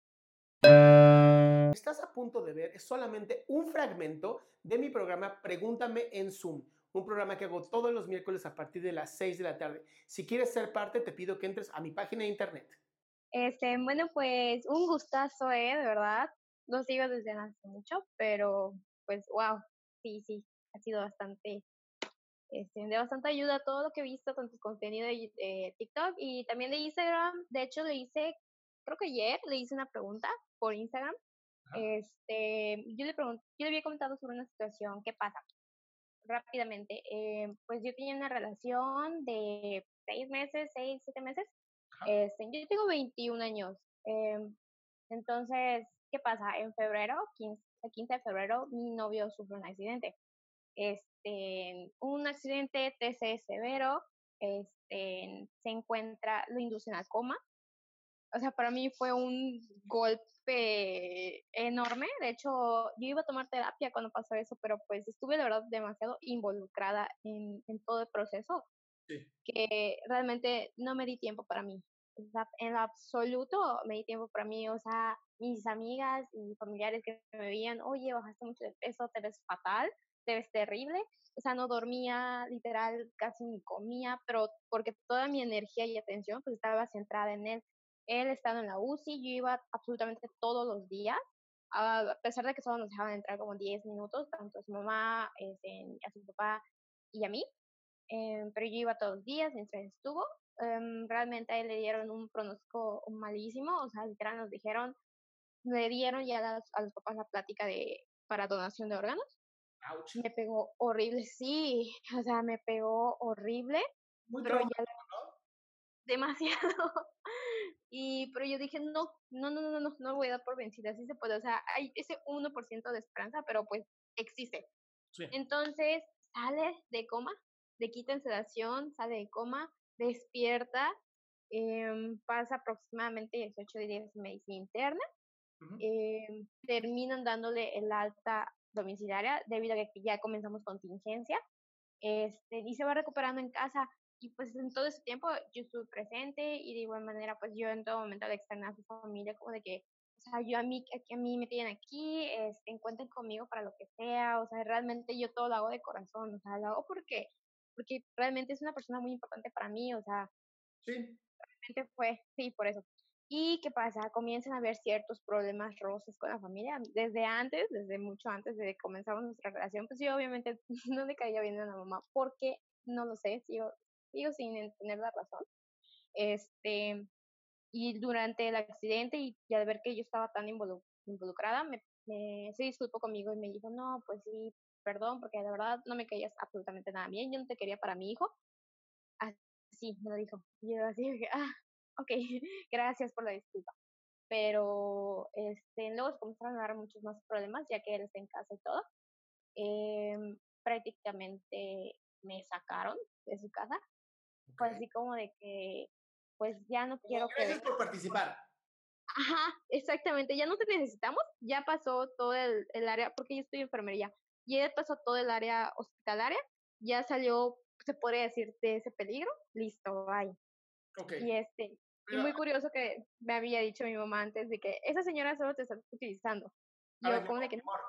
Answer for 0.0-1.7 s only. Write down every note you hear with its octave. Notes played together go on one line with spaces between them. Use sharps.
D3 D5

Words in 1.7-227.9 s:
estás a punto de ver es solamente un fragmento de mi programa Pregúntame en Zoom, un programa que hago todos los miércoles a partir de las 6 de la tarde. Si quieres ser parte, te pido que entres a mi página de internet. Este, bueno, pues un gustazo, ¿eh? De verdad. Lo sigo desde hace mucho, pero pues wow, sí, sí, ha sido bastante, este, de bastante ayuda todo lo que he visto con tu contenido de TikTok y también de Instagram. De hecho, le hice creo que ayer le hice una pregunta por Instagram. Este, yo le pregunté, yo le había comentado sobre una situación, ¿qué pasa? Rápidamente, eh, pues yo tenía una relación de seis meses, seis, siete meses. Este, yo tengo 21 años. Eh, entonces, ¿qué pasa? En febrero, 15, el 15 de febrero, mi novio sufre un accidente. Este, un accidente TC severo, este, se encuentra, lo inducen a coma, o sea, para mí fue un golpe enorme. De hecho, yo iba a tomar terapia cuando pasó eso, pero pues estuve de verdad demasiado involucrada en, todo el proceso que realmente no me di tiempo para mí. O sea, en lo absoluto me di tiempo para mí. O sea, mis amigas y familiares que me veían, oye, bajaste mucho de peso, te ves fatal, te ves terrible. O sea, no dormía, literal, casi ni comía, pero porque toda mi energía y atención pues estaba centrada en él él estaba en la UCI, yo iba absolutamente todos los días, a pesar de que solo nos dejaban entrar como 10 minutos, tanto a su mamá, este, a su papá y a mí, em, pero yo iba todos los días mientras estuvo. Em, realmente a él le dieron un pronóstico malísimo, o sea, literal nos dijeron, le dieron ya a los, a los papás la plática de para donación de órganos. Me pegó horrible, sí, o sea, me pegó horrible. Muy pero ya, demasiado. Y, pero yo dije, no, no, no, no, no, no voy a dar por vencida, así se puede. O sea, hay ese 1% de esperanza, pero pues existe. Entonces, sale de coma, le quitan sedación, sale de coma, despierta, eh, pasa aproximadamente 18 días de medicina interna, eh, terminan dándole el alta domiciliaria debido a que ya comenzamos contingencia, este, y se va recuperando en casa y pues en todo ese tiempo yo estuve presente y de igual manera pues yo en todo momento le externé a su familia como de que, o sea, yo a mí, a mí me tienen aquí, este, cuenten conmigo para lo que sea, o sea, realmente yo todo lo hago de corazón, o sea, lo hago porque, porque realmente es una persona muy importante para mí, o sea, sí. realmente fue, sí, por eso. ¿Y qué pasa? Comienzan a haber ciertos problemas roces con la familia. Desde antes, desde mucho antes de que comenzamos nuestra relación, pues yo obviamente no le caía bien a la mamá porque, no lo sé, sigo, digo sin tener la razón. Este, y durante el accidente y, al ver que yo estaba tan involucrada, me, se disculpó conmigo y me dijo, no, pues sí, perdón, porque de verdad no me caías absolutamente nada bien, yo no te quería para mi hijo. Así me lo dijo. Y yo así dije, ah, ok, gracias por la disculpa. Pero este, luego se comenzaron a dar muchos más problemas, ya que él está en casa y todo. Eh, prácticamente me sacaron de su casa fue así como de que, pues ya no quiero Gracias por participar. Ajá, exactamente, ya no te necesitamos, ya pasó todo el, el área, porque yo estoy en enfermería, ya pasó todo el área hospitalaria, ya salió, se podría decir, de ese peligro, listo, bye. Okay. Y este, Y muy curioso que me había dicho mi mamá antes de que esa señora solo te está utilizando. Yo como de que mi amor,